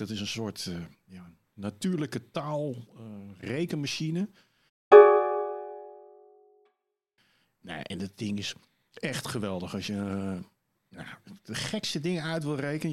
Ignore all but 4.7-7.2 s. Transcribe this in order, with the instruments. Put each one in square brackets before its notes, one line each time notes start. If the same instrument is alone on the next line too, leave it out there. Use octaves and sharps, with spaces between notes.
[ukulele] F#4 G#4 D5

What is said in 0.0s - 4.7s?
Dat is een soort eh, ja, natuurlijke taal rekenmachine.